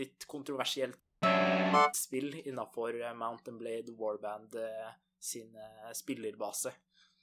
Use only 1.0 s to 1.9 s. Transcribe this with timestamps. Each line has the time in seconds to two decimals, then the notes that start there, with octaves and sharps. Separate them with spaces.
1.23 F#2 D4 C#5 E5
1.73 A4 D5 F#5 C6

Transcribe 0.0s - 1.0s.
litt kontroversielt